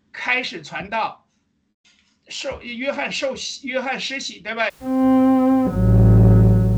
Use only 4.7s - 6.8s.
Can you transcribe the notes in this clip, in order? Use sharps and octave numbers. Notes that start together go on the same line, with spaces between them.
C4
A1 F#3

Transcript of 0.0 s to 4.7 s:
开始传道，受约翰受洗，约翰施洗，对吧？